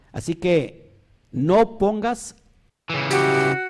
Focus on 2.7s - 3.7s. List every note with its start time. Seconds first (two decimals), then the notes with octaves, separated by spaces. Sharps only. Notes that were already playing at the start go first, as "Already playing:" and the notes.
2.90 C#3 E3
3.10 F#4 G4